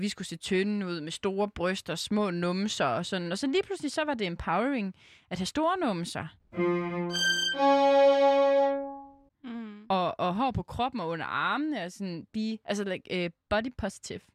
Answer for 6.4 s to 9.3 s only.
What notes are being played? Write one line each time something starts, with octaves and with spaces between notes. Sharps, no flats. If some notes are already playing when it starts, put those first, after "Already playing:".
F3
G6
C#4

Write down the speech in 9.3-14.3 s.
Mm. og, og hår på kroppen og under armene, og sådan be, altså like, uh, body positive.